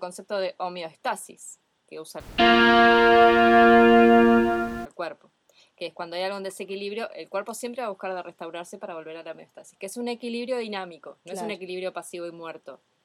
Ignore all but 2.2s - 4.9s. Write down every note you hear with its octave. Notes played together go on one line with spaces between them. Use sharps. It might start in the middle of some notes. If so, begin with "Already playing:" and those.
A#3 F4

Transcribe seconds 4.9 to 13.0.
el cuerpo, que es cuando hay algún desequilibrio, el cuerpo siempre va a buscar de restaurarse para volver a la homeostasis, que es un equilibrio dinámico, no es un equilibrio pasivo y muerto.